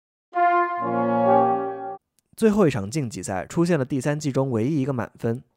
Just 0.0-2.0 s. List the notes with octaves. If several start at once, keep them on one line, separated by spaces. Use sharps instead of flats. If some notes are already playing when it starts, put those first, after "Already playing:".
F4
A#2 F3 A#3 C#4
G4